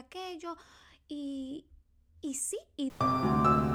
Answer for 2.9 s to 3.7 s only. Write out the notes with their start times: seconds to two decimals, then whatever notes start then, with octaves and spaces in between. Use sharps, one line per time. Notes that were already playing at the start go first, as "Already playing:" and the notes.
3.00 C3 D6
3.23 D2
3.45 D2 E6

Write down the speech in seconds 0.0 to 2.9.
aquello. Y, y sí, y